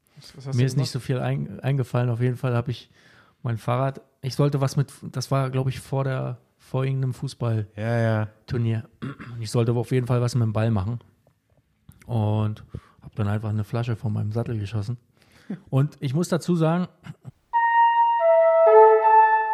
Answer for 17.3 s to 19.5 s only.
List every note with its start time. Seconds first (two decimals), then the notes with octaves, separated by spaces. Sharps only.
17.54 A#5
18.20 E5
18.66 A4
19.04 A5